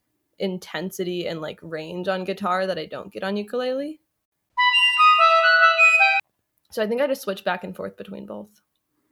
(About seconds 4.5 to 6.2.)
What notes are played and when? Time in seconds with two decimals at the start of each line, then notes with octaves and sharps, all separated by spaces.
4.57 B5
4.72 F7
4.98 D#6
5.18 E5
5.43 F#6
5.60 E5
5.77 D#7
6.00 G5